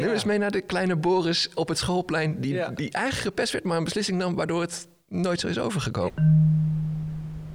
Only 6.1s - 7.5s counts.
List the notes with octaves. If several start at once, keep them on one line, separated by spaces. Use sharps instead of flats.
D#3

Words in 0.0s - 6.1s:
Neem eens mee naar de kleine Boris op het schoolplein, die, ja. die eigenlijk gepest werd, maar een beslissing nam waardoor het nooit zo is overgekomen.